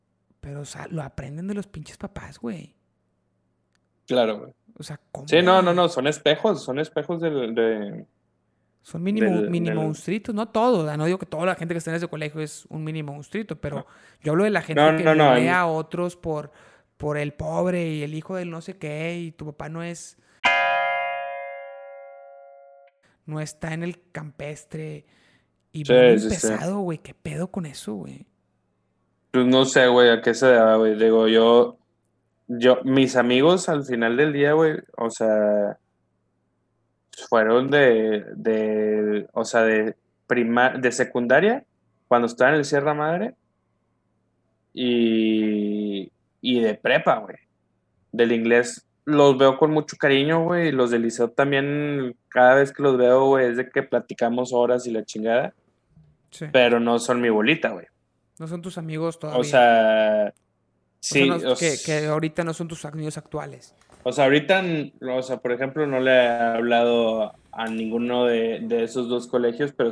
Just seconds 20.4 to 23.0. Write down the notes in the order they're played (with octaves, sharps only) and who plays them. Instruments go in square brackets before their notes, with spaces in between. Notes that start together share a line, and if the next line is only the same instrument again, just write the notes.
[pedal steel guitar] C#5 D#5 F5 G5 B5